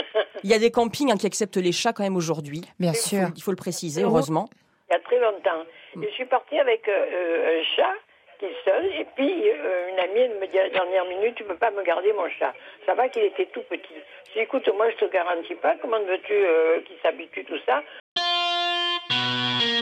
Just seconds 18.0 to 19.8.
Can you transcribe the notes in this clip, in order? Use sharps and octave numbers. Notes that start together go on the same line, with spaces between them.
F4
B2
A#3